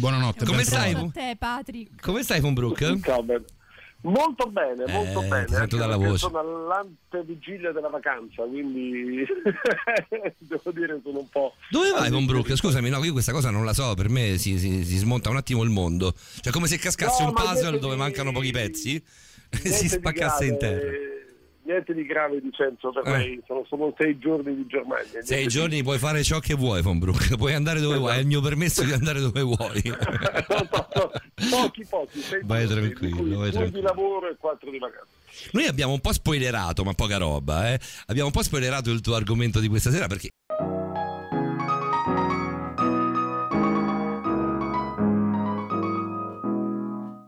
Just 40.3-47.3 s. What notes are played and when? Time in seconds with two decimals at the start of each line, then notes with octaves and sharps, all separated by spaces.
40.50 D#5
40.59 F#2 D#3 F#3 E5
40.96 G#5
41.32 C#3 E3 B3 G#5
41.60 C#6
41.68 D#6
41.81 C#6
41.93 A#5
42.05 E2 B2 F#3 C#4 A#5
42.17 A#5
42.30 C#6
42.78 B2 F#3 B3 E4 D#6
43.15 D#6
43.51 D#2 D#3 G#3 C#4 E4 C#6
43.63 C#6
43.75 C#6
43.88 C#6
44.24 C#2 B2 A#3 E4 D#6
44.61 C#6
44.74 B5
44.98 G#2 E3 G#3 C#4
45.34 A#5
45.46 B5
45.58 C#6
45.70 G#2 F#3 A#3 E4 D#6
45.83 C#6
45.96 D#6
46.44 B2 G#3 C#4 E4